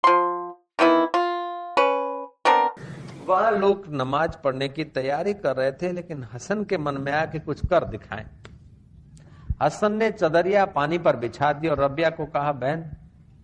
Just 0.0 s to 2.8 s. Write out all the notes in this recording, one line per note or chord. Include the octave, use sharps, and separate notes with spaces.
F3 C6
D#3 E3 B3 E4
F4
C#4 B4
B3 C4 D4 A#4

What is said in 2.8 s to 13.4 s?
वहाँ लोग नमाज़ पढ़ने की तैयारी कर रहे थे, लेकिन हसन के मन में आया कि कुछ कर दिखाएँ। हसन ने चदरिया पानी पर बिछा दी और रबिया को कहा, बहन,